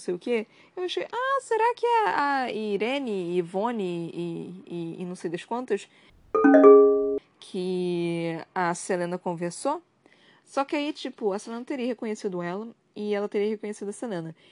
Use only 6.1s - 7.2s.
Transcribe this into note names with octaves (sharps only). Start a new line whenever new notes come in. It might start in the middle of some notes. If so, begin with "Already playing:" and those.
A4
C#4
D#5
G#4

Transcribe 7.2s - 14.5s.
que a Selena conversou. Só que aí, tipo, a Selena teria reconhecido ela e ela teria reconhecido a Selena.